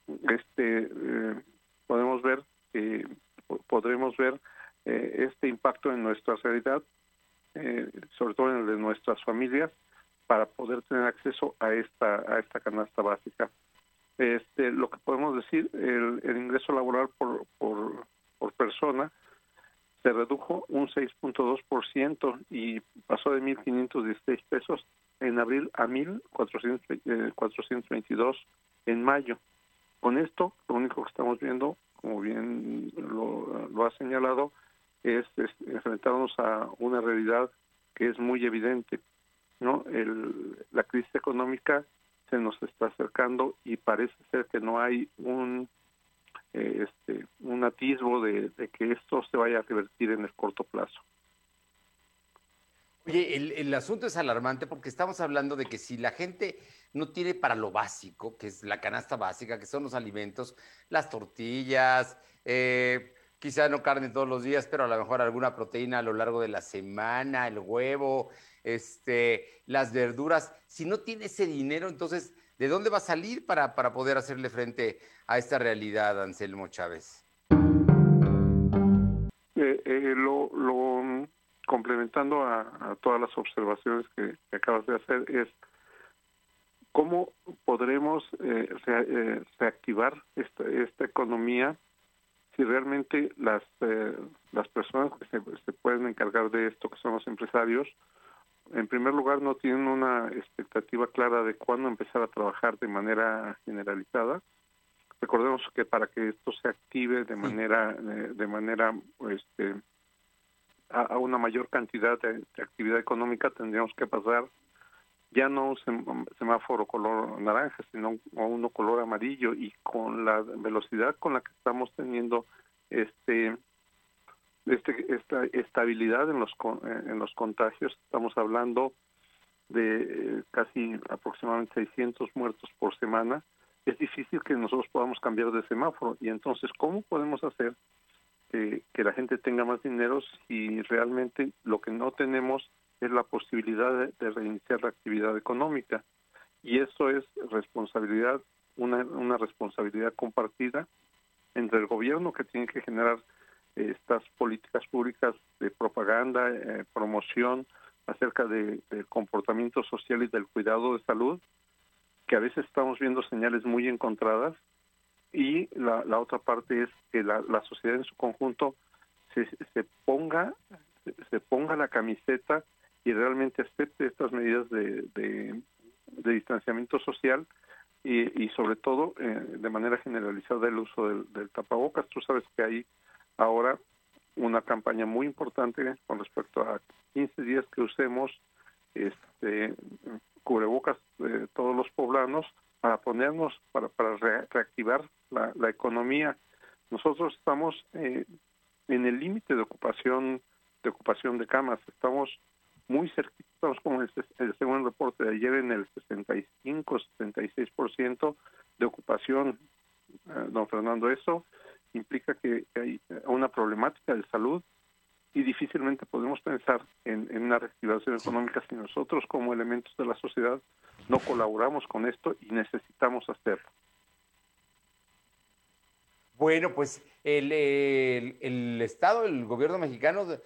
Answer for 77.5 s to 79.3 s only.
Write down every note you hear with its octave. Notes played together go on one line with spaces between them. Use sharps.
D#1 F2 D#3 D4
D3 D#3 F3 G3
D1 G2
G2 G3
G#1